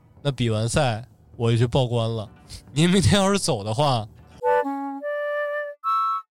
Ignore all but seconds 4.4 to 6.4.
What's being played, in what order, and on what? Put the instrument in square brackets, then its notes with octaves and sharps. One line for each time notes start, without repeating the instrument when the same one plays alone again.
[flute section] B4 D5 A5
C#4
D5
C#6 E6